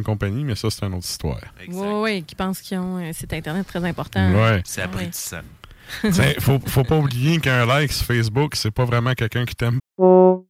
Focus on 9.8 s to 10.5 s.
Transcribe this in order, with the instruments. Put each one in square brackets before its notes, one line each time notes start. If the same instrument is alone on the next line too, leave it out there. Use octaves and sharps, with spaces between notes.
[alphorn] F#3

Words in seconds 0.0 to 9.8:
compagnie, mais ça, c'est une autre histoire. Oui, oui, qui pensent qu'ils ont un site Internet très important. Ouais. C'est abrutissant. T'sais, faut, faut pas oublier qu'un like sur Facebook, c'est pas vraiment quelqu'un qui t'aime